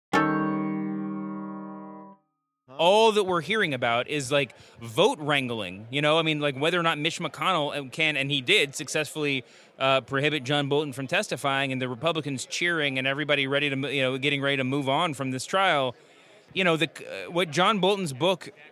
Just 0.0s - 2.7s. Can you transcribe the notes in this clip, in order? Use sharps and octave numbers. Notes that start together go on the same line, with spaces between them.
D#3 G3 C#4 A4 C#5 G6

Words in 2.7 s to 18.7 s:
All that we're hearing about is like vote wrangling, you know, I mean like whether or not Mitch McConnell can and he did successfully uh, prohibit John Bolton from testifying and the Republicans cheering and everybody ready to you know getting ready to move on from this trial. You know, the uh, what John Bolton's book